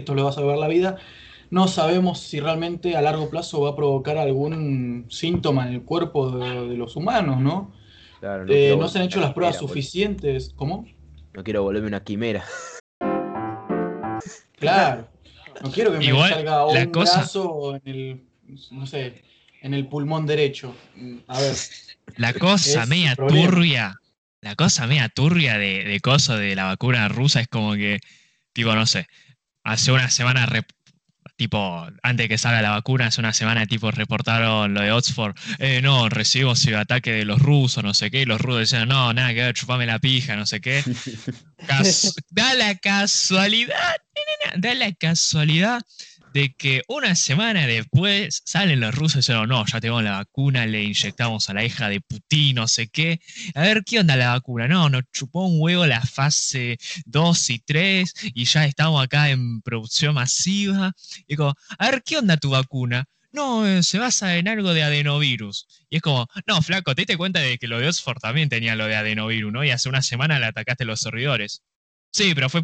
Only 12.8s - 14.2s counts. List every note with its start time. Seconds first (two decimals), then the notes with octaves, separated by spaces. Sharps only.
13.01 D#3 G3 C4 F4
13.35 A2
13.69 F3 A3 D4 F#4
14.03 A2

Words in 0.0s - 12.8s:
esto le va a salvar la vida, no sabemos si realmente a largo plazo va a provocar algún síntoma en el cuerpo de, de los humanos, ¿no? Claro, Eh, quiero no se han hecho las pruebas quimera, boludo. suficientes. ¿Cómo? No quiero volverme una quimera.